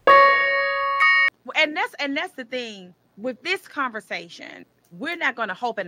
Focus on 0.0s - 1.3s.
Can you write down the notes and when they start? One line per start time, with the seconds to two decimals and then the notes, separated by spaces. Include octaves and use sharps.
0.07 C#5 D#6 A#6 C#7
1.00 D#6 A#6 C#7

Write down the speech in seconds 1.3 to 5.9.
And that's and that's the thing with this conversation we're not going to hope in